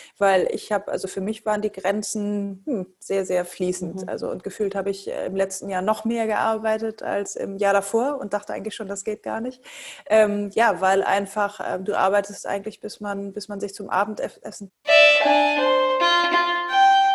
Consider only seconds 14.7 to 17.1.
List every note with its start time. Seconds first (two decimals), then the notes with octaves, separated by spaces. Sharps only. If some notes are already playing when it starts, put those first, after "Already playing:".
14.87 D5 E5
15.23 D4 G#5
15.59 C5
16.01 F4
16.33 F4
16.70 G5